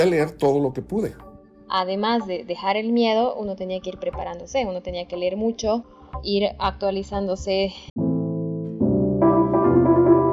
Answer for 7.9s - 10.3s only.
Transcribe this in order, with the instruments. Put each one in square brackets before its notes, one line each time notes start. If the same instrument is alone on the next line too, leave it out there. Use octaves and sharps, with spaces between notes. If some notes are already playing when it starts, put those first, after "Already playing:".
[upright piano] A2 E3 A3 C4
D2 C3 G3 C4
E4 G4
E4
E4 G4
E2 C3 F3 F4
F4
E4
F4
E4 G4